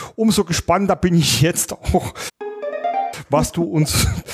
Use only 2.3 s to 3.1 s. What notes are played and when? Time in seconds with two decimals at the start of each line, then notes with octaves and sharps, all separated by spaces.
2.41 G#4
2.62 D5
2.72 D#5
2.84 F5
2.94 G5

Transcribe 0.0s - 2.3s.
Umso gespannter bin ich jetzt auch,